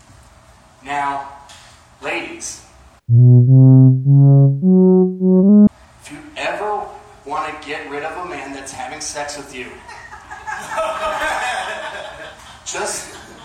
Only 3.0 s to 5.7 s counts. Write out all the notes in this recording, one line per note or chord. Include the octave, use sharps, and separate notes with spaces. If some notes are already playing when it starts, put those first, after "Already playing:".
A#2
B2
C3
C#3
F#3
F#3
G3
G#3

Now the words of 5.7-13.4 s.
if you ever want to get rid of a man that's having sex with you, just